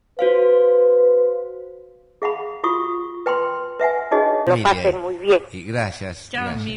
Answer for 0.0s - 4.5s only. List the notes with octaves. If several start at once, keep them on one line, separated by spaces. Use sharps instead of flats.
F#4 B4 C5 F5
G#4 F5 F#5 B5
F4 F#4 C#6 D#6
B4 G5 B5 C6
B4 E5 F#5 G#5
D4 D#4 F#4 G#4 C#5 D#5